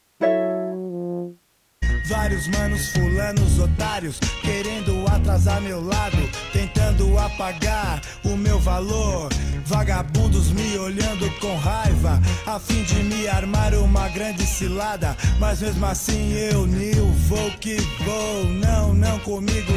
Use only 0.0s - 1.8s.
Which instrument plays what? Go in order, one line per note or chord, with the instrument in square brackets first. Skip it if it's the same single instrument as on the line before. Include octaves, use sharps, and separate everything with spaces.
[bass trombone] F#3 [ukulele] E4 A4 C#5 E5
[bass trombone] F3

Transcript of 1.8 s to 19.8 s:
vários manos fulanos otários querendo atrasar meu lado, tentando apagar o meu valor. Vagabundos me olhando com raiva, a fim de me armar uma grande cilada. Mas mesmo assim eu, Nil, vou que vou. Não, não comigo,